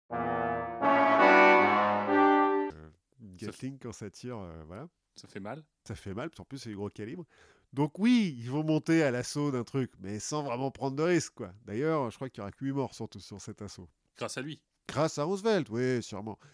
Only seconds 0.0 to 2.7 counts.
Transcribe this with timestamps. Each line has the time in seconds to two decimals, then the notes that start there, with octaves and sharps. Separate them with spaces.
0.11 E2 A#2
0.81 A#1 A2 A3 C#4
1.18 G3 B3 D4 E4 F#4
1.60 G#2
2.08 D4 G4